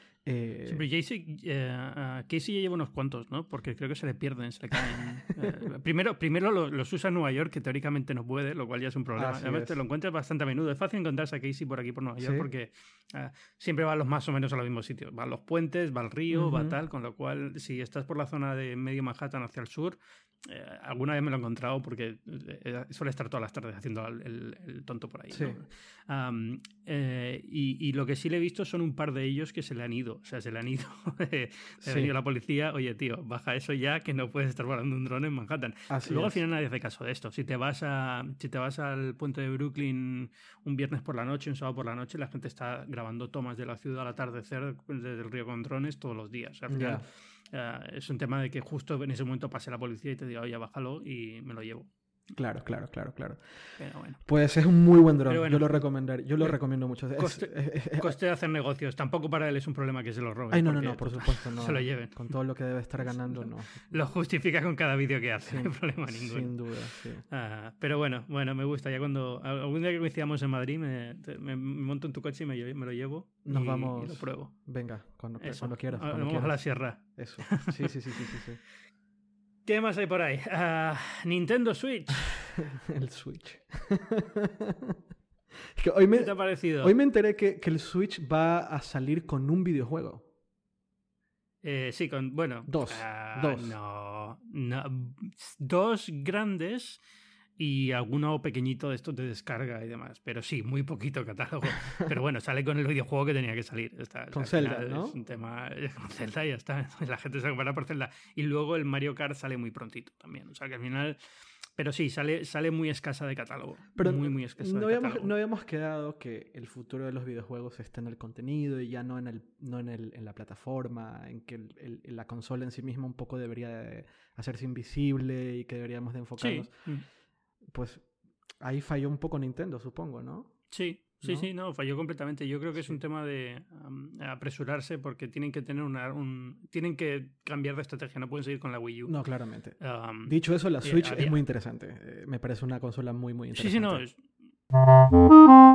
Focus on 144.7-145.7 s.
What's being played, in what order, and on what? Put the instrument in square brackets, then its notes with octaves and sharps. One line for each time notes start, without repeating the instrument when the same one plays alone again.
[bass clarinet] C3
C3
F2
D#4
C4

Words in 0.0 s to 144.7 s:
Eh... Sí, pero Casey, Casey ya lleva unos cuantos, ¿no? Porque creo que se le pierden, se le caen. eh, primero primero los, los, usa en Nueva York, que teóricamente no puede, lo cual ya es un problema. Así Además, es. te lo encuentras bastante a menudo. Es fácil encontrarse a Casey por aquí, por Nueva York, ¿Sí? porque uh, siempre va los más o menos a los mismos sitios. Va a los puentes, va al río, va tal, con lo cual, si estás por la zona de medio Manhattan hacia el sur, eh, alguna vez me lo he encontrado porque eh, suele estar todas las tardes haciendo el, el, el tonto por ahí. Sí. ¿no? Um, eh, y, y, lo que sí le he visto son un par de ellos que se le han ido. O sea, se le han ido. se Sí. ha venido la policía. Oye, tío, baja eso ya que no puedes estar volando un dron en Manhattan. Así Luego al final nadie hace caso de esto. Si te vas a si te vas al puente de Brooklyn un viernes por la noche, un sábado por la noche, la gente está grabando tomas de la ciudad al atardecer desde el río con drones todos los días. Al final, uh, es un tema de que justo en ese momento pase la policía y te diga, oye, bájalo y me lo llevo. Claro, claro, claro, claro. Pero bueno. Pues es un muy buen dron. Bueno. yo lo recomendar, yo lo Eh, recomiendo mucho. Es- Coste, es- es- coste de hacer negocios. Tampoco para él es un problema que se lo roben. Ay, no, no, no, por supuesto, no. Se lo lleven. Con todo lo que debe estar ganando, no. Lo justifica con cada vídeo que hace, Sin- no hay problema ninguno. Sin duda, sí. Ah, pero bueno, bueno, me gusta. Ya cuando algún día que coincidamos en Madrid, me, me- monto en tu coche y me, me lo llevo. Nos y, vamos- y lo pruebo. Venga, cuando, cuando quieras. Ah, Cuando Vamos a la quieras. sierra. Eso. Sí, sí, sí, sí, sí, sí. ¿Qué más hay por ahí? Ah, Nintendo Switch. El Switch. Es que hoy me, ¿Qué te ha parecido? hoy me enteré que, que el Switch va a salir con un videojuego. Eh, sí, con. Bueno. Dos, ah, dos. No, no. Dos grandes y alguno pequeñito de estos de descarga y demás. Pero sí, muy poquito catálogo. Pero bueno, sale con el videojuego que tenía que salir. Está- Con Zelda, ¿no? Es un tema con Zelda y ya está. La gente se compara por Zelda. Y luego el Mario Kart sale muy prontito también. O sea que al final. Pero sí, sale, sale muy escasa de catálogo. Pero muy, muy escasa no de habíamos, catálogo. no habíamos quedado que el futuro de los videojuegos está en el contenido y ya no en, el, no en, el, en la plataforma, en que el- el- la consola en sí misma un poco debería de hacerse invisible y que deberíamos de Sí, enfocarnos. mm. Pues ahí falló un poco Nintendo, supongo, ¿no? sí, sí, ¿No? sí, no, falló completamente. Yo creo que es Sí. un tema de um, apresurarse porque tienen que tener una, un, tienen que cambiar de estrategia, no pueden seguir con la Wii U. No, claramente. Um, Dicho eso, la y Switch es muy interesante. Eh, me parece una consola muy, muy sí, interesante. sí, no, es-